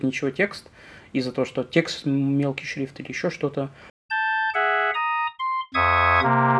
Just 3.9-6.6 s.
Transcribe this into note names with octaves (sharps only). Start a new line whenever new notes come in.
A5 G6
G#4 E5 F#5
A#5 D#6
C6
F2 E5 C#6 D#6 G#6
C3 A#3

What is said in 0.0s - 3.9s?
ничего текст из-за того, что текст мелкий шрифт или еще что-то,